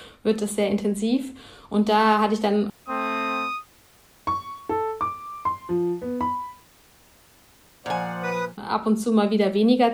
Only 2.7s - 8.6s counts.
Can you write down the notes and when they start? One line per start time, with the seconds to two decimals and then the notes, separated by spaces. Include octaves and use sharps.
2.88 A3 C4 D#6
4.27 C#6
4.69 A4
5.01 D6
5.45 C6
5.69 F3
6.02 B3
6.21 B5
7.86 A#2 F3 C5 D5 F#5 G#5
8.23 B4 D#6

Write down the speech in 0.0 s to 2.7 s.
wird das sehr intensiv. Und da hatte ich dann